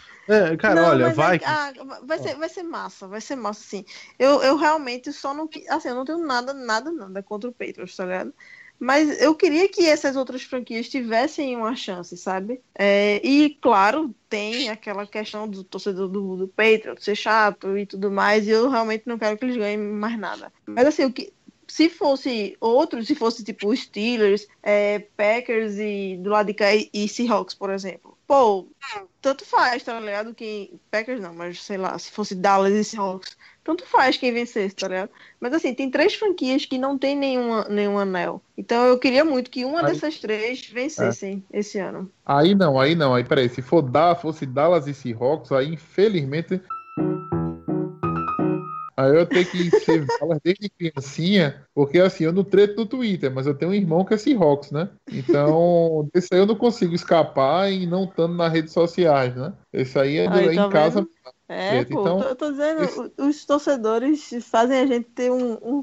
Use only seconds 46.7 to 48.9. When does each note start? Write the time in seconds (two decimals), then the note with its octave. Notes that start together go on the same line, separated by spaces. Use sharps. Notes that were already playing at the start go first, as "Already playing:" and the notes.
Already playing: E6
46.97 D#3 F#3
47.32 E2
47.68 D#3 F#3
48.03 E2 D#6
48.16 E6
48.28 D#6
48.39 D#3 F#3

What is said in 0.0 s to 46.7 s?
É, cara, Não, olha, mas vai. é- ah, vai, ser, vai ser massa, vai ser massa, sim. Eu, eu realmente só não. Assim, eu não tenho nada, nada, nada contra o Patriots, tá ligado? Mas eu queria que essas outras franquias tivessem uma chance, sabe? É, e, claro, tem aquela questão do torcedor do, do Patriots ser chato e tudo mais, e eu realmente não quero que eles ganhem mais nada. Mas, assim, o que. Se fosse outros, se fosse tipo Steelers, é, Packers e do lado de cá e, Seahawks, por exemplo. Pô, tanto faz, tá ligado? Quem. Packers não, mas sei lá, se fosse Dallas e Seahawks, tanto faz quem vencesse, tá ligado? Mas assim, tem três franquias que não tem nenhuma, nenhum anel. Então eu queria muito que uma Aí- dessas três vencessem esse ano. Aí não, aí não, aí peraí, se for dar, fosse Dallas e Seahawks, aí infelizmente,